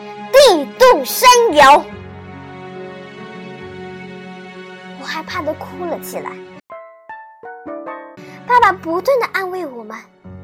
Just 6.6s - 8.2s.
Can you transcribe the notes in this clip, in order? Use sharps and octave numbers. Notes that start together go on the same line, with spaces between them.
E5 C6
A5
A#4 F#5
D4 E4 D5
C5 D#5 A5 C#6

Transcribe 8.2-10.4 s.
爸爸不断的安慰我们